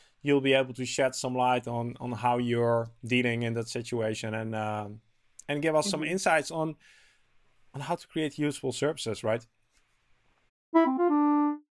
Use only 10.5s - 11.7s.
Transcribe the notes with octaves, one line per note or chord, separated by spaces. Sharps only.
E4
C4
F4
D4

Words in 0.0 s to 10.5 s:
you'll be able to shed some light on, on how you're dealing in that situation and, uh, and give us mm-hmm. some insights on, on how to create useful services, right?